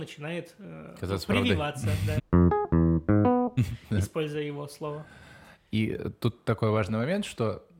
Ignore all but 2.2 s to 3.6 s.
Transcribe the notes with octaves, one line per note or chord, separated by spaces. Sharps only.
F2
G#4
E2
G#2
B3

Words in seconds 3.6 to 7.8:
да, используя его слово. И тут такой важный момент, что